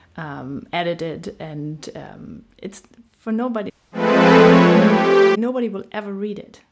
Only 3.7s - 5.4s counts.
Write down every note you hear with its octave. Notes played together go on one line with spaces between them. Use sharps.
F3 G#3 A3 C4 A4 B4
C#5
G4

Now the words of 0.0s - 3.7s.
um, edited, and um, it's for nobody.